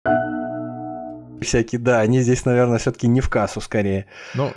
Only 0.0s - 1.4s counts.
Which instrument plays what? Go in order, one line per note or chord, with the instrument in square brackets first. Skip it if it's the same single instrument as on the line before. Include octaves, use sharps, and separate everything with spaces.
[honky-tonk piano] B1 F#6 [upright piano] E5 F#5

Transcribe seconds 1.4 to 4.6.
всякие, да, они здесь, наверное, все-таки не в кассу скорее. Ну,